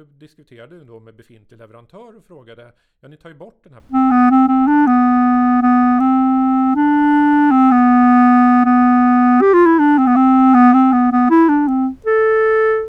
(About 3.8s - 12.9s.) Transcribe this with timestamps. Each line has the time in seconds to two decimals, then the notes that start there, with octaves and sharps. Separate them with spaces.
3.92 C4
4.11 B3
4.30 C4
4.48 C4
4.67 D4
4.86 B3
5.62 B3
6.00 C4
6.75 D4
7.51 C4
7.71 B3
8.65 B3
9.41 G4
9.53 F4
9.66 E4
9.79 D4
9.98 C4
10.06 B3
10.16 C4
10.54 B3
10.73 C4
10.92 B3
11.12 B3
11.30 E4
11.49 D4
11.68 C4
12.06 A4